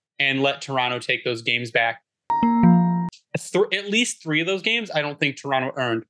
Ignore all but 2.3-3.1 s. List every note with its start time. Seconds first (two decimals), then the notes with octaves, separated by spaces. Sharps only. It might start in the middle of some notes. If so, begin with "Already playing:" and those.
Already playing: A#5
2.43 A#3
2.63 F3